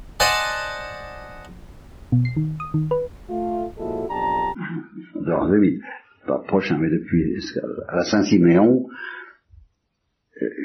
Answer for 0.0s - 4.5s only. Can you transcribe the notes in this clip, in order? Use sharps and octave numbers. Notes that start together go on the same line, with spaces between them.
C5 D5 D#5 F#5 G#5 A5
B2
C7
D#3
D#6
D#3
B4
A3 F4
A#2 F3 G#3 E4 F#4 A4
B1 F2 D4 G4 A5 A#5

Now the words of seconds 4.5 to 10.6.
De l'an 2000 pas prochain, mais depuis à la Saint-Siméon, euh,